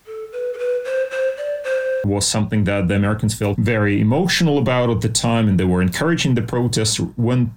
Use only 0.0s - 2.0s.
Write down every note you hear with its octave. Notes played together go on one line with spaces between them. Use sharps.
A4
B4
A4
B4
C5
C5
D5
C5